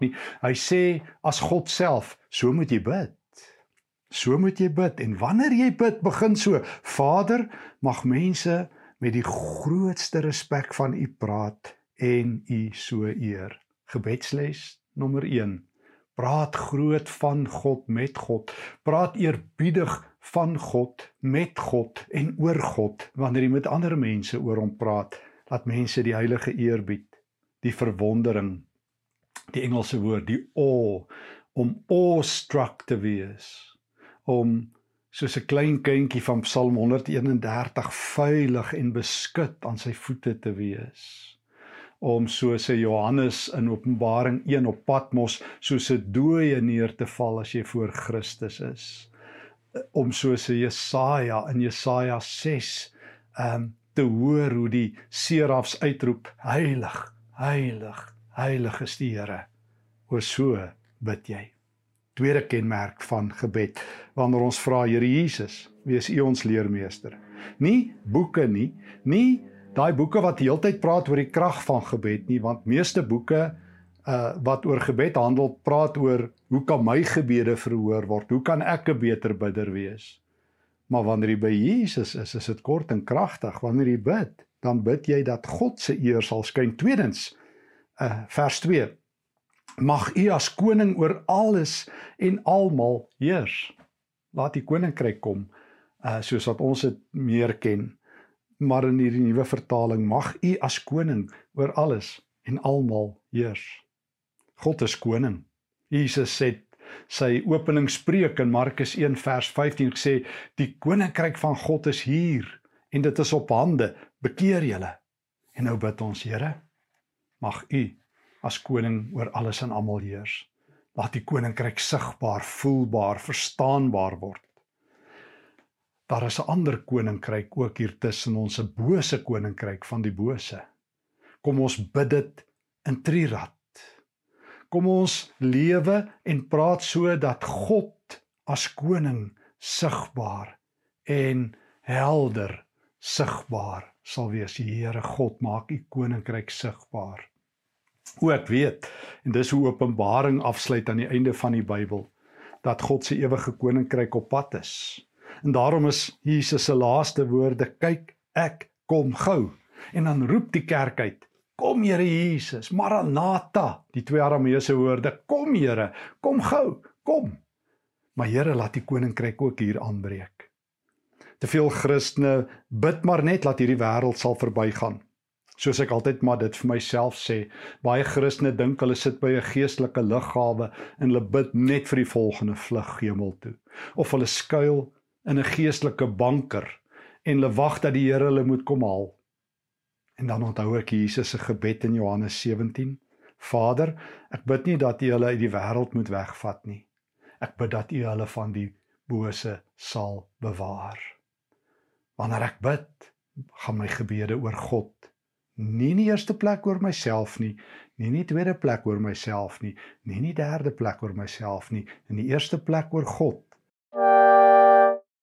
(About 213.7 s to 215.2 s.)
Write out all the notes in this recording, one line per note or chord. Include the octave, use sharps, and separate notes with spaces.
A#3 G4 D5 G5